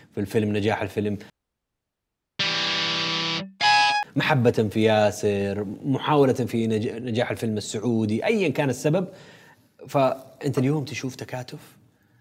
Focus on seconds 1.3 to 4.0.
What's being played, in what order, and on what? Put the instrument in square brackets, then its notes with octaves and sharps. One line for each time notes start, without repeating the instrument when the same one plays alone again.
[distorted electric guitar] E3 G3
[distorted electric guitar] F5 B5 [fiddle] G#5